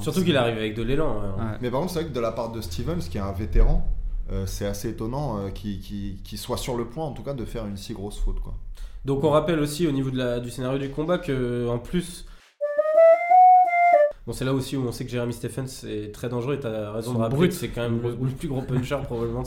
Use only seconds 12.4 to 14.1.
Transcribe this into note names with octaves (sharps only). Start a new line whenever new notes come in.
D5
D#5
E5
F5
F#5
F5
D5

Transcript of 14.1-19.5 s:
bon c'est là aussi où on sait que Jeremy Stephens est très dangereux et t'as raison Son de rappeler que c'est quand même le, le plus gros puncher probablement de